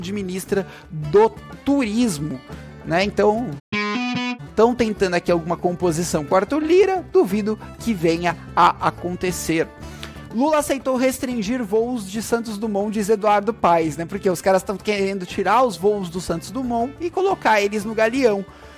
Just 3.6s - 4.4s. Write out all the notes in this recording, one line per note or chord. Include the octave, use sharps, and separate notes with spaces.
G#3
B3
B3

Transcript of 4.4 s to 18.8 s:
estão tentando aqui alguma composição com Arthur Lira, duvido que venha a acontecer. Lula aceitou restringir voos de Santos Dumont, diz Eduardo Paes, né? Porque os caras estão querendo tirar os voos do Santos Dumont e colocar eles no Galeão.